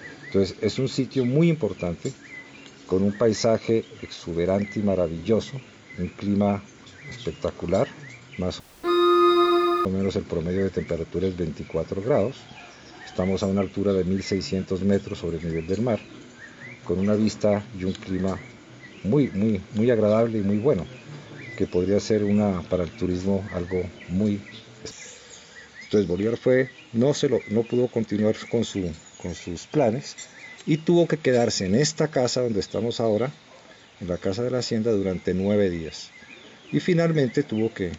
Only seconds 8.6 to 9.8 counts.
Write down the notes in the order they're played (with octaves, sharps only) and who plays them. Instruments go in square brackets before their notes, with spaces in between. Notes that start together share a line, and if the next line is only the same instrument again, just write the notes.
[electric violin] F4 D#6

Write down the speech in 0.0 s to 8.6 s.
Entonces es un sitio muy importante con un paisaje exuberante y maravilloso, un clima espectacular, más